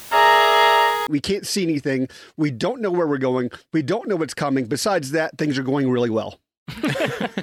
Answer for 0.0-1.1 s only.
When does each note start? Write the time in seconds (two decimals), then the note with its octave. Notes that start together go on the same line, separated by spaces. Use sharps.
0.13 G#4 A#4 D5 E5 A#5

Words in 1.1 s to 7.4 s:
We can't see anything. We don't know where we're going. We don't know what's coming. Besides that, things are going really well.